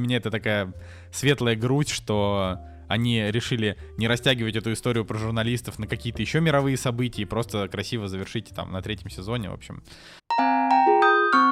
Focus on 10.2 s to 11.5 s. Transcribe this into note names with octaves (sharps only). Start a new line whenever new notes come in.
A#5
C4 F5 G#5
G5 A#5
F4 G#4
D#6 G6
C4 C#6 F6